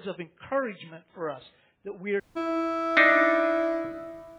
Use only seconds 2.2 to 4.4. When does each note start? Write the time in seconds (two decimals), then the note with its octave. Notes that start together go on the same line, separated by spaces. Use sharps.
2.36 E4
2.97 D4 D#4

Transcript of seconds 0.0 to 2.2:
of encouragement for us that we are